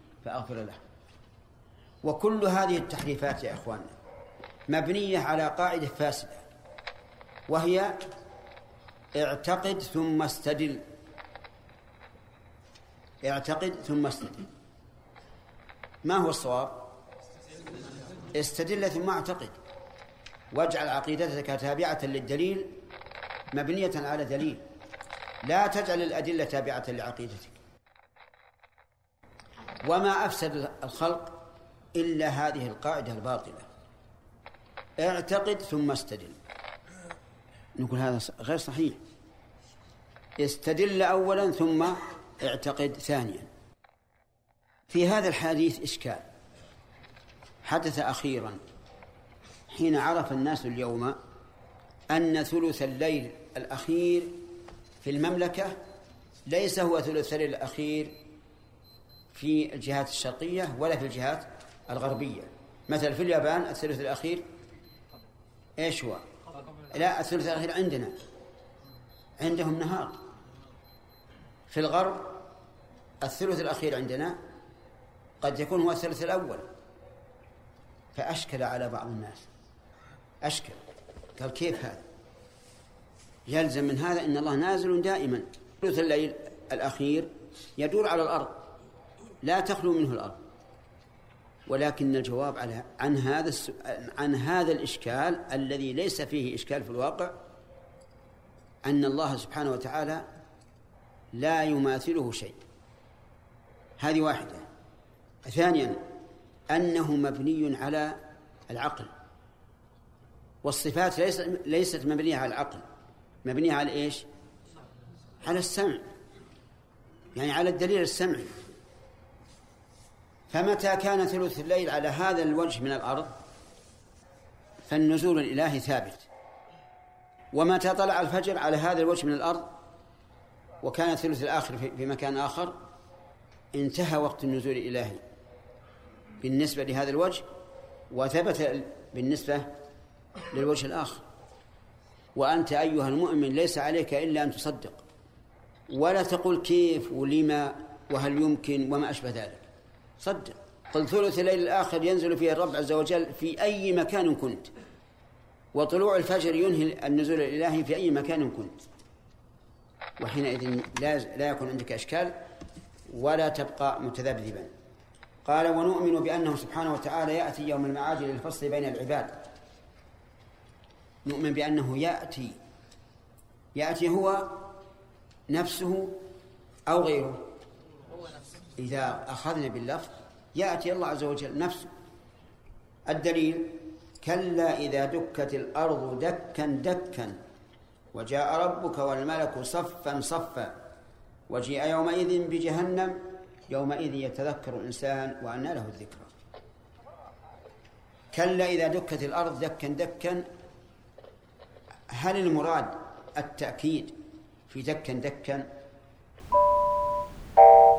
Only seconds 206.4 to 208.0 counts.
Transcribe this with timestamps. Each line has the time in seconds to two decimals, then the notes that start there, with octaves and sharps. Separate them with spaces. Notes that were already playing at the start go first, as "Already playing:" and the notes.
206.52 D5 B5
207.57 A#4 D5 E5 G5 A#5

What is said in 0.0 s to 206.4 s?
فأغفر له. وكل هذه التحريفات يا إخواننا مبنية على قاعدة فاسدة وهي اعتقد ثم استدل. اعتقد ثم استدل. ما هو الصواب؟ استدل ثم اعتقد. واجعل عقيدتك تابعة للدليل مبنية على دليل. لا تجعل الأدلة تابعة لعقيدتك. وما أفسد الخلق إلا هذه القاعدة الباطلة. اعتقد ثم استدل. نقول هذا غير صحيح. استدل أولا ثم اعتقد ثانيا. في هذا الحديث إشكال. حدث أخيرا حين عرف الناس اليوم أن ثلث الليل الأخير في المملكة ليس هو ثلث الليل الأخير في الجهات الشرقية ولا في الجهات الغربية. مثلا في اليابان الثلث الأخير إيش هو؟ لا الثلث الأخير عندنا. عندهم نهار في الغرب الثلث الأخير عندنا قد يكون هو الثلث الأول. فأشكل على بعض الناس. أشكل. قال كيف هذا؟ يلزم من هذا أن الله نازل دائما. ثلث الليل الأخير يدور على الأرض. لا تخلو منه الأرض. ولكن الجواب على عن هذا عن هذا الإشكال الذي ليس فيه إشكال في الواقع أن الله سبحانه وتعالى لا يماثله شيء. هذه واحدة. ثانيا أنه مبني على العقل. والصفات ليست ليست مبنية على العقل. مبنية على إيش؟ على السمع. يعني على الدليل السمعي. فمتى كان ثلث الليل على هذا الوجه من الأرض؟ فالنزول الإلهي ثابت. ومتى طلع الفجر على هذا الوجه من الأرض؟ وكان الثلث الآخر في مكان آخر؟ انتهى وقت النزول الإلهي. بالنسبة لهذا الوجه وثبت بالنسبة للوجه الآخر. وأنت أيها المؤمن ليس عليك إلا أن تصدق. ولا تقول كيف ولما وهل يمكن وما أشبه ذلك. صدق. قل ثلث الليل الآخر ينزل فيه الرب عز وجل في أي مكان كنت. وطلوع الفجر ينهي النزول الإلهي في أي مكان كنت. وحينئذ لا لا يكون عندك أشكال ولا تبقى متذبذبا. قال ونؤمن بأنه سبحانه وتعالى يأتي يوم المعاد للفصل بين العباد. نؤمن بأنه يأتي يأتي هو نفسه أو غيره. إذا أخذنا باللفظ يأتي الله عز وجل نفسه. الدليل كلا إذا دكت الأرض دكا دكا وجاء ربك والملك صفا صفا وجيء يومئذ بجهنم يومئذ يتذكر الإنسان وأنى له الذكرى. كلا إذا دكت الأرض دكا دكا هل المراد التأكيد في دكا دكا